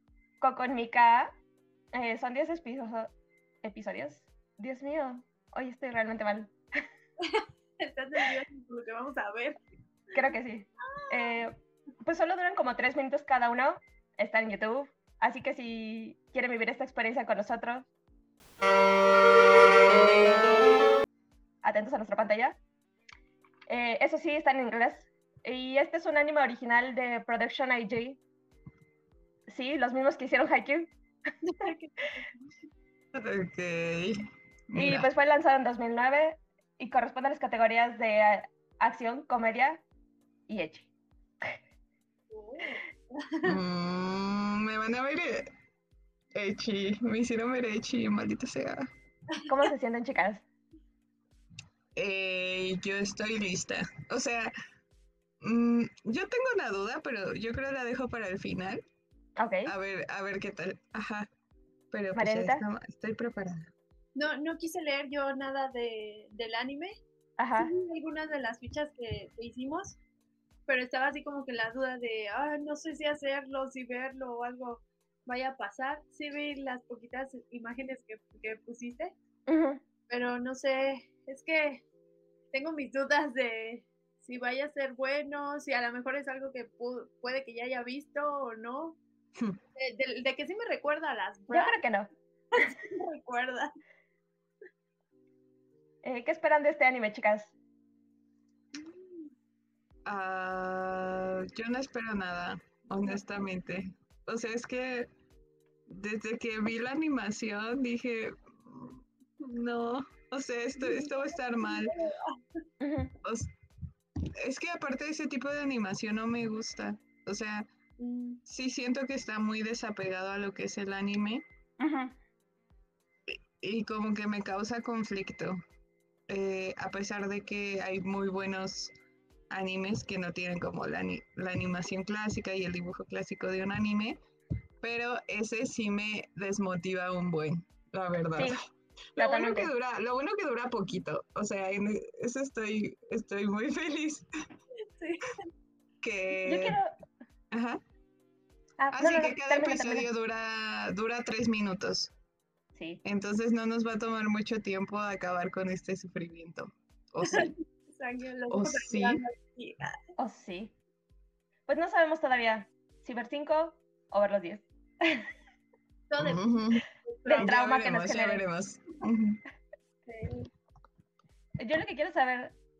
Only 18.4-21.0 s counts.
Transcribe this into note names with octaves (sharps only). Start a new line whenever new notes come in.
G3 A#4
G3
G#3
G#3
A3 A4
A#3
C4
C#4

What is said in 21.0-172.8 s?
atentos a nuestra pantalla. Eh, eso sí, está en inglés. Y este es un anime original de Production IG. Sí, los mismos que hicieron Haikyuu. Ok. Y pues fue lanzado en 2009 y corresponde a las categorías de acción, comedia y ecchi. Oh. Mm, me van a ver Echi. Me hicieron ver Echi, maldita sea. ¿Cómo se sienten, chicas? Eh, yo estoy lista. O sea, mm, yo tengo una duda, pero yo creo la dejo para el final. Ok. A ver, a ver qué tal. Ajá. Pero pues ya estoy preparada. No, no quise leer yo nada de, del anime. Ajá. Sí algunas de las fichas que, que hicimos, pero estaba así como que la duda de, ah, no sé si hacerlo, si verlo o algo vaya a pasar. Sí vi las poquitas imágenes que, que pusiste, Ujú. pero no sé, es que tengo mis dudas de si vaya a ser bueno, si a lo mejor es algo que pu- puede que ya haya visto o no. De, de- de que sí me recuerda a las Yo creo que no. me recuerda. Eh, ¿Qué esperan de este anime, chicas? Ah, yo no espero nada, honestamente. O sea, es que desde que vi la animación dije, no, o sea, esto, esto va a estar mal. O es que aparte de ese tipo de animación no me gusta. O sea, Mm, sí siento que está muy desapegado a lo que es el anime y como que me causa conflicto. Eh, a pesar de que hay muy buenos animes que no tienen como la, la animación clásica y el dibujo clásico de un anime, pero ese sí me desmotiva un buen, la verdad. Sí, Lo bueno que dura, lo bueno que dura poquito, o sea, en eso estoy, estoy muy feliz. sí. Que, Yo quiero. ajá. Ah, Así no, no, no, que cada episodio dura, dura tres minutos. Sí. Entonces no nos va a tomar mucho tiempo acabar con este sufrimiento. ¿O sí? ¿O sí? ¿O sí? Pues no sabemos todavía si ver 5 o ver los 10. todo de- Ujú. Del Ya trauma que nos veremos, genere. veremos. Yo lo que quiero saber